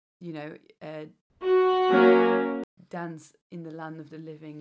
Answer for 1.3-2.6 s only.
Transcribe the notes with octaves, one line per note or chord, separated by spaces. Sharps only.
F#4
F#3 A#3 C#4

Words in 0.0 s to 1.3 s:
you know, uh,